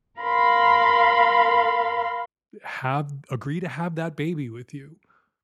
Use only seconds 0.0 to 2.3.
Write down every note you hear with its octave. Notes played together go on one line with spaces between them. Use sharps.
A#4 F5 B5 C6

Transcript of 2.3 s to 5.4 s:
have agree to have that baby with you